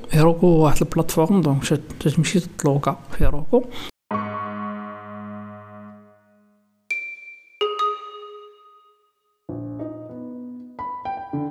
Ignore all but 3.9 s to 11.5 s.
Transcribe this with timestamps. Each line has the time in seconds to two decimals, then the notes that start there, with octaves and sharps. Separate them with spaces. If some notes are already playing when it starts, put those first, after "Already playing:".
4.11 G#2 C#6
6.91 D7
7.61 G#4
7.79 D#6
9.49 A#1
9.79 D#4
10.09 B3
10.79 B5
11.05 G5
11.17 G5
11.33 D3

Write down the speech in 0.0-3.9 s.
Heroku هو واحد ال plateforme donc تمشي تطلوكا في Heroku.